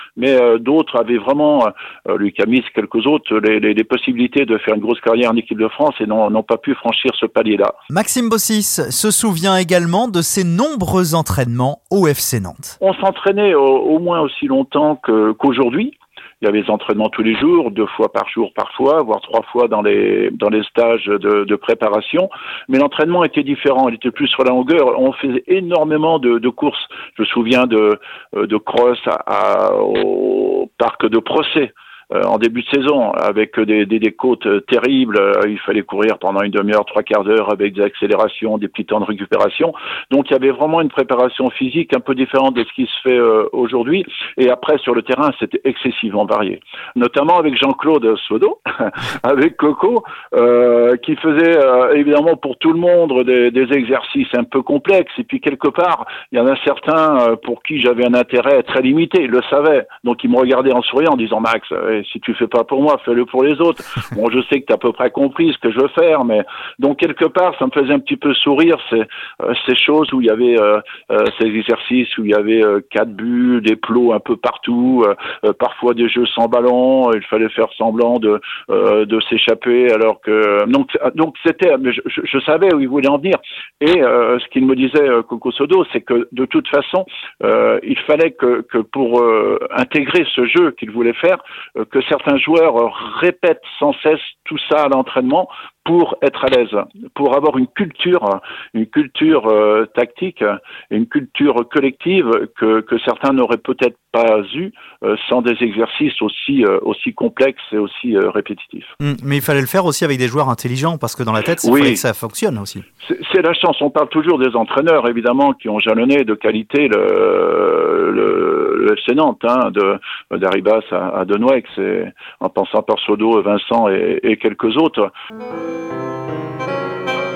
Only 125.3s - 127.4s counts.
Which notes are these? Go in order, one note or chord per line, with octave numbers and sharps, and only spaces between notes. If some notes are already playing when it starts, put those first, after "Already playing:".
Already playing: A3
B3
E3 C4
C3
D#3
C4
F#3 C#4
D#3 C4
C#4